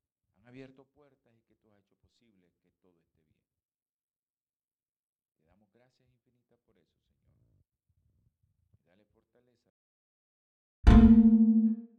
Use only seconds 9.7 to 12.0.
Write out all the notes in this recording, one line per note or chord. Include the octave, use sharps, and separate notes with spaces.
A3 A#3